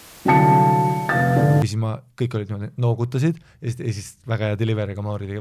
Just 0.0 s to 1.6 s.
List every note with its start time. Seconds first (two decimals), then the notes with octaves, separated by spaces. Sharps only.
0.25 C2 D3 F#3 F5 A5 C#7
1.09 F1 F5 A6
1.36 G#2 D3